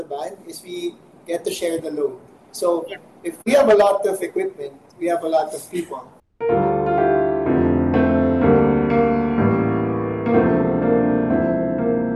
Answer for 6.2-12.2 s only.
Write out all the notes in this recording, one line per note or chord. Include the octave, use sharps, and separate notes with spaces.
A#4
D2 D3 G3 F4 A4
F4
E4 G4
F1 F2 D3 F3
A3 C4
D2 D3 G3 A#3
A#3
A1 A2 E3 G3
A#3
E1 D2 C3 F3 A3 C4
A#3 D4
E1 D2 C3 F3 C4 E4
A#3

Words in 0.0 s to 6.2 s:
the band is we get to share the load. So, if we have a lot of equipment, we have a lot of people.